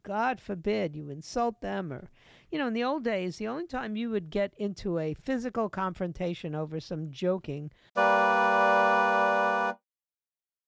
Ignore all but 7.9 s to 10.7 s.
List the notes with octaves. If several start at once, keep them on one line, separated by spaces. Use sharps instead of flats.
G3 A#3 B4 D5